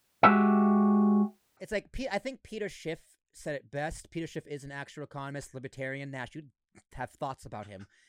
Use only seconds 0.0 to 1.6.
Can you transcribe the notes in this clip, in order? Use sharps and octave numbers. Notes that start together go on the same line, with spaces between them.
G#3 F#4 G4 E5